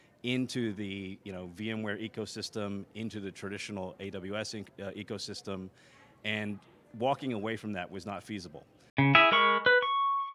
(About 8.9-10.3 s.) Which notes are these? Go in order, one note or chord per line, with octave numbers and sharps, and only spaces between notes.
C#3
E4 G#4 E5
G#3 A#4 B5 C#6
B4
C#6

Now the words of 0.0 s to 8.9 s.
into the you know VMware ecosystem, into the traditional AWS uh, ecosystem, and walking away from that was not feasible.